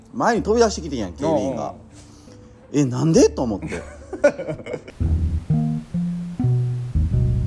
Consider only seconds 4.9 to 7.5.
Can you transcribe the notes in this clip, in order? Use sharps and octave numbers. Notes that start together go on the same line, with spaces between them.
D1 G1 E2
D#3 A#3
F3
B2 B3
G#1 D#2
D1 G1 B2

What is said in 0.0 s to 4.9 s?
前に飛び出してきてんやん警備員がえなんで？と思って